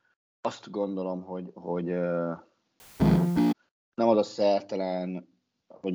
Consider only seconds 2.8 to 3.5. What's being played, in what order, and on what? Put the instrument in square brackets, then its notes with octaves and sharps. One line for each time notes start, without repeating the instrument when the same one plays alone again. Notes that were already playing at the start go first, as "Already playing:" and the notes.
[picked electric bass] C2 C3 D#3 G#3 [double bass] F3
[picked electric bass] A#3 D4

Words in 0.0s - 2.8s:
azt gondolom, hogy, hogy uh,